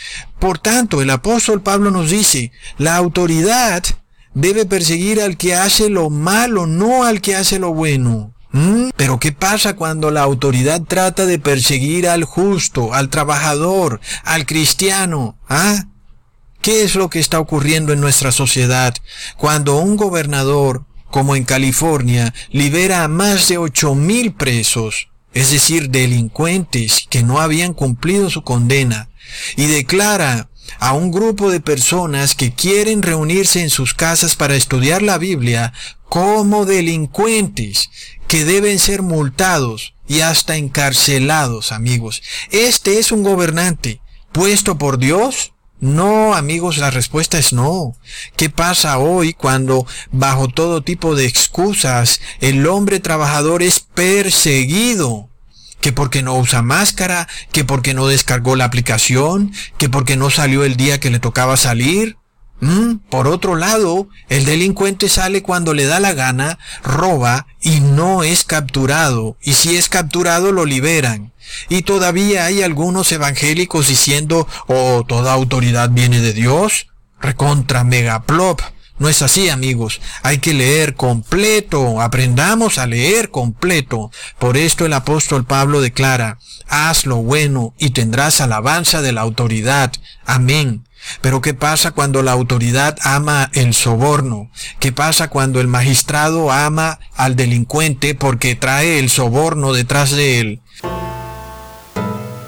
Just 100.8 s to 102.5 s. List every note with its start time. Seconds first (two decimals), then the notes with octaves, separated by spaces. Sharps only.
100.84 B1 B2 F3 A3
101.96 G#2 B2 F#3 A4 B4 D#5 F5